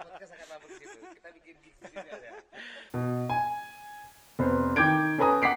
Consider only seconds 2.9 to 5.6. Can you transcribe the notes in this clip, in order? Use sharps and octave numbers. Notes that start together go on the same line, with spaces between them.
B2
G#5
F1 B3 C5
D#3 G5 D6 G6 G#6 D7
C#4 A4 B4 G#5 A#5 D#6
F#5 D6 B6 C7 D7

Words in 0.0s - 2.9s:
podcast akan mabuk situ kita bikin gig di sini ada